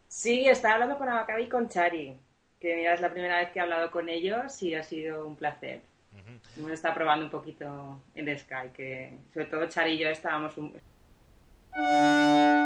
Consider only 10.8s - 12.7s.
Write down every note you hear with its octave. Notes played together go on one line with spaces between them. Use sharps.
D4 F#5